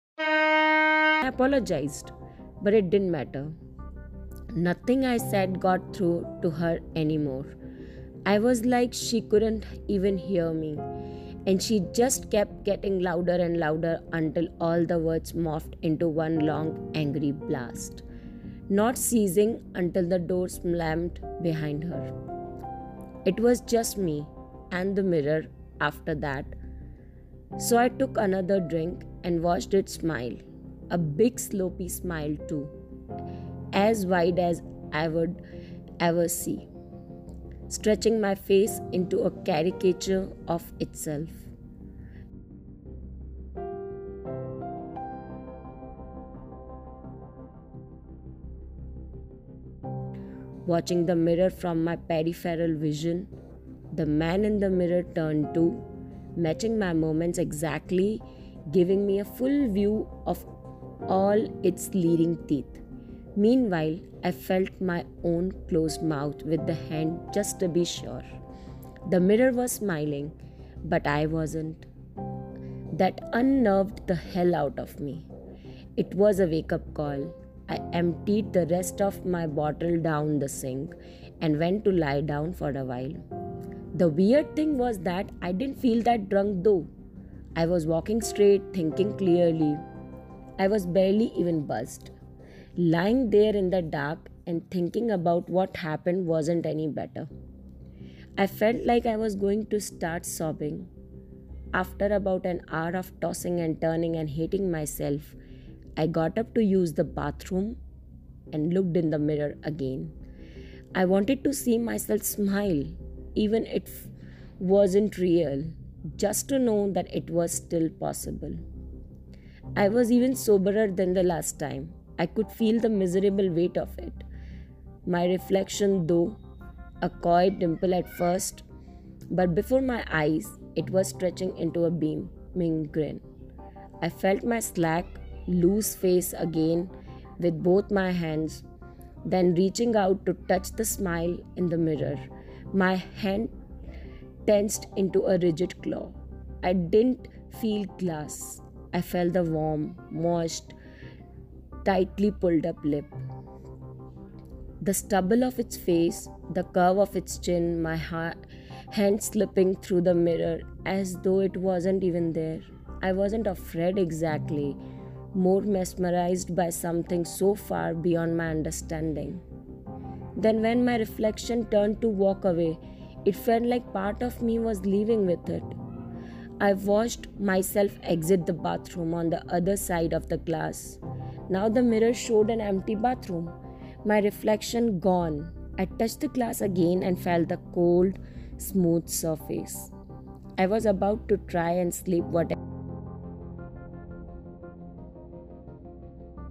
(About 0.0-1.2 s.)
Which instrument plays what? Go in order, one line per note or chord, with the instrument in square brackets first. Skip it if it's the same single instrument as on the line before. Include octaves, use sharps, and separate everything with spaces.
[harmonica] D#4